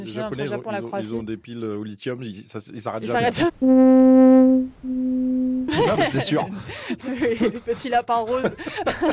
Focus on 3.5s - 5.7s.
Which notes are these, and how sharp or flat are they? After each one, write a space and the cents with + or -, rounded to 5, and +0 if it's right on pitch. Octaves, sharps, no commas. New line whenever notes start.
C4 -15
C4 -40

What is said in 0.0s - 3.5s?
finale entre le Japon et la Croatie. Ils ont des piles au lithium, ils, s'arrêtent jamais.